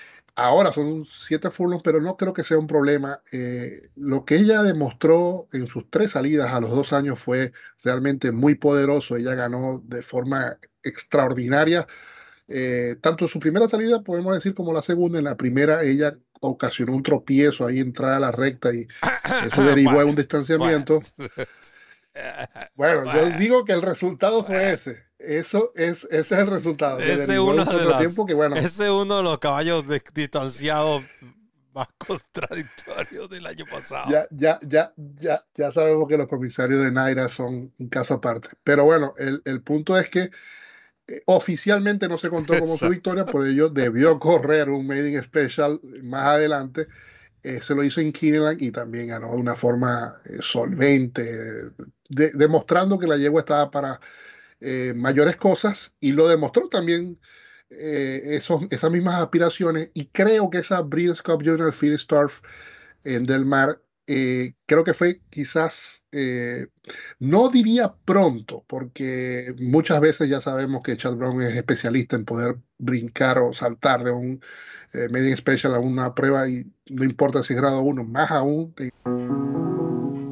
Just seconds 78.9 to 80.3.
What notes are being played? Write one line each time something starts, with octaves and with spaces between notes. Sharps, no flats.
B2
C#3
E3
F#3
E3
B2
C#3